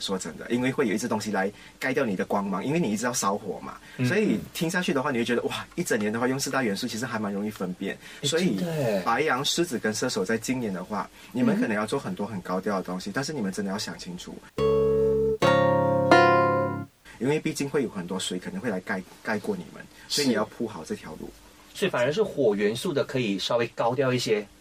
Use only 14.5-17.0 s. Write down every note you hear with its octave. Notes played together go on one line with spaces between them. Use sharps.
C#2 A4 C#5
G#2 C#3 F3 C5 C#5 F5 A#5
F4 F#4 B4